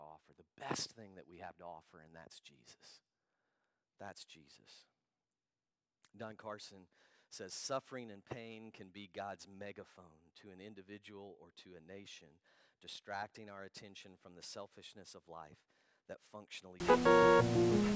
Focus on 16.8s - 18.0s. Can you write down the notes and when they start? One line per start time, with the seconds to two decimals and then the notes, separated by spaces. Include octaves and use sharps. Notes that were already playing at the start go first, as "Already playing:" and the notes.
Already playing: F3
16.89 B3 G#4 B4
17.05 F3 A#4 C#5
17.22 F3
17.38 A#2
17.55 F3
17.71 G#3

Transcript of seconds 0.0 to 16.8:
offer, the best thing that we have to offer, and that's Jesus. That's Jesus. Don Carson says suffering and pain can be God's megaphone to an individual or to a nation, distracting our attention from the selfishness of life that functionally